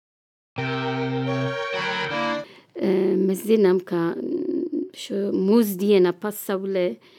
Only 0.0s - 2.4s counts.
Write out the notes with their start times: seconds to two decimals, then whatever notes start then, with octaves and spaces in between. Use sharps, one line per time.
0.58 C3 A#4 G5
1.26 C#5
1.74 D3 F#3 F#4 B5
2.10 D3 A#3 E4 D5